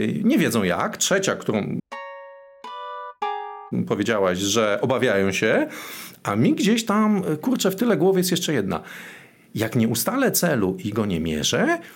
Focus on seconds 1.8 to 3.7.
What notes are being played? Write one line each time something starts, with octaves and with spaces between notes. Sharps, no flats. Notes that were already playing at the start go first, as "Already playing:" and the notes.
C#5 A#5
B4 D5
G#4 G5 A#5 D6